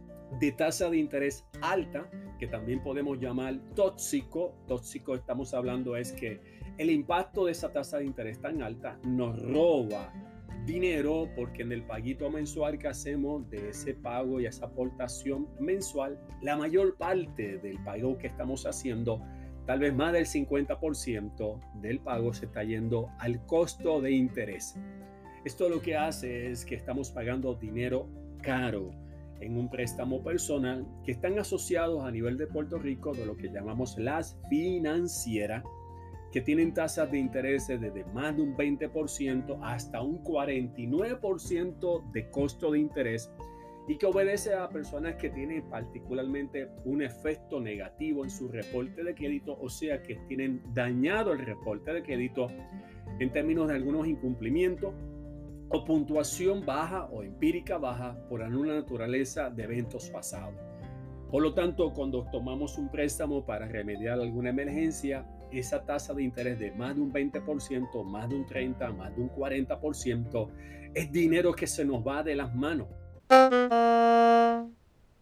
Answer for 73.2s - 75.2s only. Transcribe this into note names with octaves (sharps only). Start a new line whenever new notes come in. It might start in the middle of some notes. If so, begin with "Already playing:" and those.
C4
B3
A#3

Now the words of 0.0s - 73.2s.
de tasa de interés alta, que también podemos llamar tóxico. Tóxico estamos hablando es que el impacto de esa tasa de interés tan alta nos roba dinero porque en el paguito mensual que hacemos de ese pago y esa aportación mensual, la mayor parte del pago que estamos haciendo, tal vez más del 50% del pago se está yendo al costo de interés. Esto lo que hace es que estamos pagando dinero caro en un préstamo personal que están asociados a nivel de Puerto Rico de lo que llamamos las financieras, que tienen tasas de interés desde más de un 20% hasta un 49% de costo de interés y que obedece a personas que tienen particularmente un efecto negativo en su reporte de crédito, o sea que tienen dañado el reporte de crédito en términos de algunos incumplimientos o puntuación baja o empírica baja por alguna naturaleza de eventos pasados. Por lo tanto, cuando tomamos un préstamo para remediar alguna emergencia, esa tasa de interés de más de un 20%, más de un 30%, más de un 40%, es dinero que se nos va de las manos.